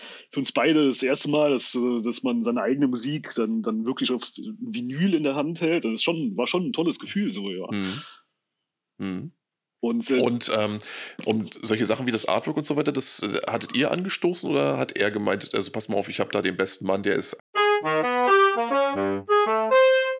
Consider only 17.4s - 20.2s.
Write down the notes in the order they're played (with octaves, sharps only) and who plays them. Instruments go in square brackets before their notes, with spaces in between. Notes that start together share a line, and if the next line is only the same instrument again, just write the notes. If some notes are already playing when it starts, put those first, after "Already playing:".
[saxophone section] G#4
D#3
B3
G4
A#3
C#4
G2
G#4
A3
C5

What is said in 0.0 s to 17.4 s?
für uns beide das erste Mal, dass, äh, dass man seine eigene Musik dann, dann wirklich auf Vinyl in der Hand hält. Das ist schon, war schon ein tolles Gefühl, so, ja. Mhm. Mhm. Und, äh, und, ähm, und solche Sachen wie das Artwork und so weiter, das äh, hattet ihr angestoßen oder hat er gemeint, also pass mal auf, ich habe da den besten Mann, der ist